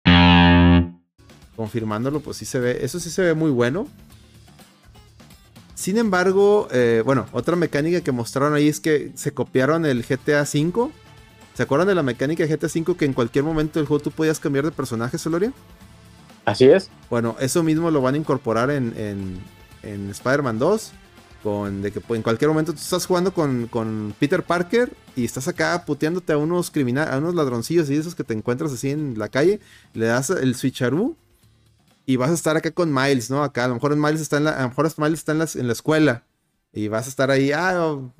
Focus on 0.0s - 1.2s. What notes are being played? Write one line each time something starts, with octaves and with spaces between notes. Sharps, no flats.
F2